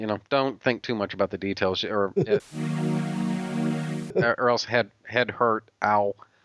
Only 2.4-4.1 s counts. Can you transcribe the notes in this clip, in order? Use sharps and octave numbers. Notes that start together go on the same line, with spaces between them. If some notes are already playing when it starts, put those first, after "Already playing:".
D#3 F#3 A#3